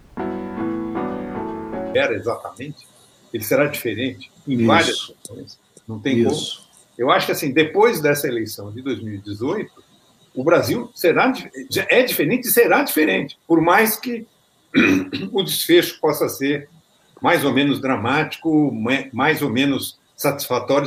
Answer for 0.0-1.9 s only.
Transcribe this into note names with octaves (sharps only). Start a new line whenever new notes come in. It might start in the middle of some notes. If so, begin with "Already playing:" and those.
G2 F#3 B3 E4
A2 E3 B3
A1 G2 F#3 B3 D4
F#2 E3 A3
A2 F#3 C#4 F#4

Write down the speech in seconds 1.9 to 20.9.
era exatamente, ele será diferente em Isso. várias situações, não tem Isso. como. Eu acho que assim, depois dessa eleição de 2018, o Brasil será é diferente e será diferente, por mais que o desfecho possa ser mais ou menos dramático, mais ou menos satisfatório